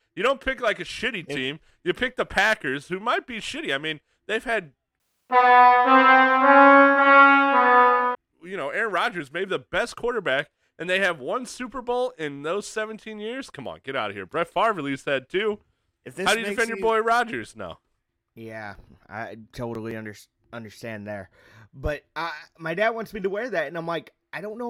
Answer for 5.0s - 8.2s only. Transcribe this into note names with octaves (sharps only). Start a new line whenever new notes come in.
B3
C4
C#4
C#4
B3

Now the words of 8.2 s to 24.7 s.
you know, Aaron Rodgers, maybe the best quarterback, and they have one Super Bowl in those 17 years. Come on, get out of here. Brett Favre at least had two. If this How do you makes defend your boy Rodgers? No. Yeah, I totally under, understand there. But I, my dad wants me to wear that, and I'm like, I don't know